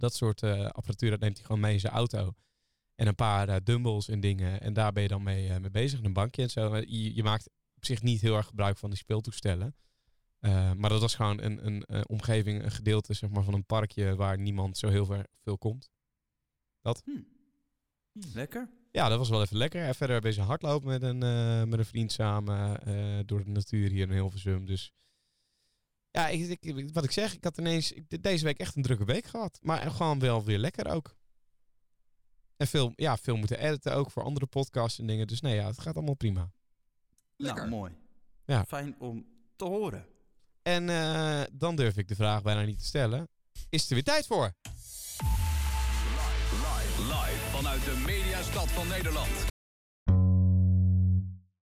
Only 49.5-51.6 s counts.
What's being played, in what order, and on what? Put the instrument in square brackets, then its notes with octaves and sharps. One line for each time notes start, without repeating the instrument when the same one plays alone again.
[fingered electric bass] F#2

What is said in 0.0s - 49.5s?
dat soort apparatuur, dat neemt hij gewoon mee in zijn auto. En een paar dumbbells en dingen. En daar ben je dan mee, mee bezig. Een bankje en zo. Je, maakt op zich niet heel erg gebruik van die speeltoestellen. Maar dat was gewoon een, een, een, omgeving, een gedeelte zeg maar, van een parkje waar niemand zo heel veel, komt. Dat. Hm. Lekker. Ja, dat was wel even lekker. En verder bezig hardlopen met een, uh, met een vriend samen uh, door de natuur hier in Hilversum. Dus ja, ik, ik, wat ik zeg, ik had ineens ik, deze week echt een drukke week gehad. Maar gewoon wel weer lekker ook. En veel, ja, veel moeten editen ook voor andere podcasts en dingen. Dus nee, ja, het gaat allemaal prima. Lekker. Nou, mooi. Ja. Fijn om te horen. En uh, dan durf ik de vraag bijna niet te stellen. Is er weer tijd voor? Live, live vanuit de mediastad van Nederland